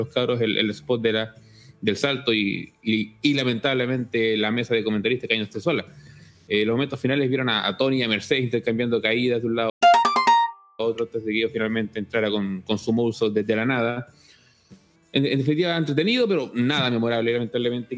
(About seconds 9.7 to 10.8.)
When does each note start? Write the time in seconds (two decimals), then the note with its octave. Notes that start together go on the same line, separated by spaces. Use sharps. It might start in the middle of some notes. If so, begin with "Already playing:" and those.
9.83 F5
9.94 A#5
10.05 D6
10.16 C6
10.27 A#5